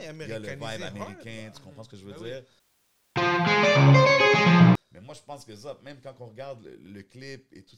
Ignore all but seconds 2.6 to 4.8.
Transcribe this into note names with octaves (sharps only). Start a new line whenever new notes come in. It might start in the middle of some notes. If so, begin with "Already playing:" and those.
F3
G#3
D5
C#2
C5
C#5
G#4
G#3
F3
B1